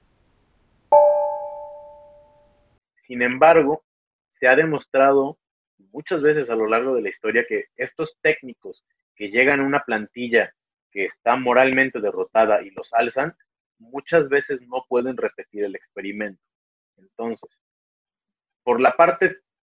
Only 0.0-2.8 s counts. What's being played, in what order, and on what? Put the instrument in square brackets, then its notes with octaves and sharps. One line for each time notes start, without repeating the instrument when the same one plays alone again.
[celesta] D5 G#5 A5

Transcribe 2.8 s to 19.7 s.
Sin embargo, se ha demostrado muchas veces a lo largo de la historia que estos técnicos que llegan a una plantilla que está moralmente derrotada y los alzan, muchas veces no pueden repetir el experimento. Entonces, por la parte,